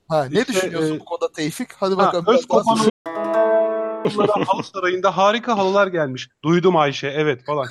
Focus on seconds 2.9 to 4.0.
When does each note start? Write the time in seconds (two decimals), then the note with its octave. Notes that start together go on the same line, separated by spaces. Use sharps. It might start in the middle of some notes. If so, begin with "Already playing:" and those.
3.06 E3
3.15 G#3
3.24 E3
3.34 A3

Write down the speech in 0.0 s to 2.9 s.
Ha, ne İşte, düşünüyorsun e, bu konuda Tevfik? Hadi Ha, bakalım. biraz daha söyle.